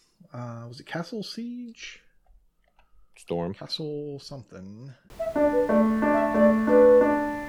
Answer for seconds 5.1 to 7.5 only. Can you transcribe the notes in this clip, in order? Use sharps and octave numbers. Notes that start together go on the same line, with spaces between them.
E5
D4 D5
B4
A3 D5
D4
E5
A3 D5
D4 B4
D4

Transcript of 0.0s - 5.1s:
Uh, was it Castle Siege? Storm. Castle something.